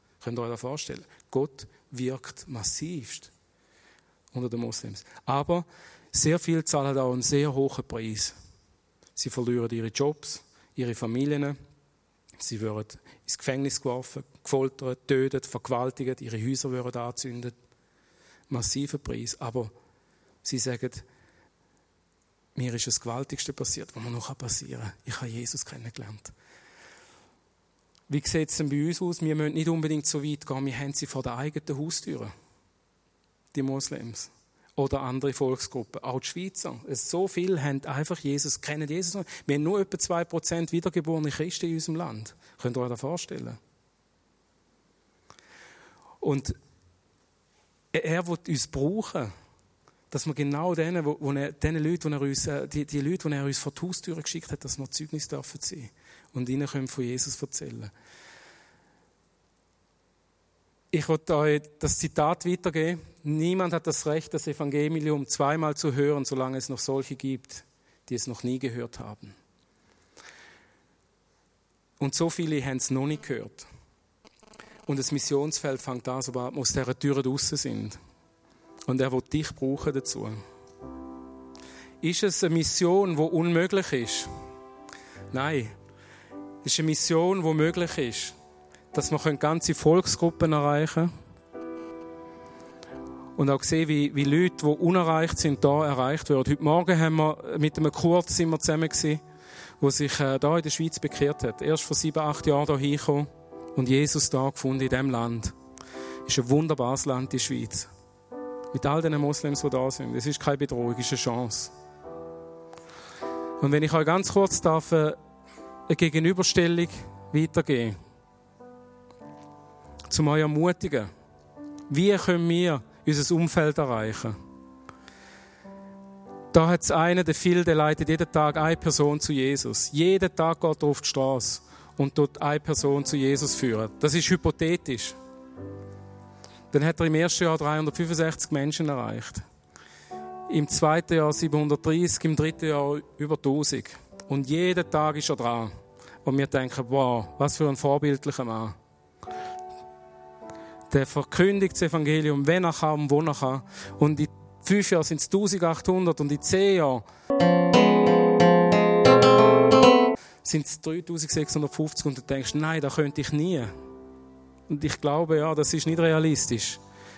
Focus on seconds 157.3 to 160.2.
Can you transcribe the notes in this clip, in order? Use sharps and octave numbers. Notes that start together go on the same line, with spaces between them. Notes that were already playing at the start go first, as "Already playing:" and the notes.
Already playing: B3 C#4
F3
G#3 B3
F3
F3
G#3
B2 C4
C4
A3
A3 C4
B3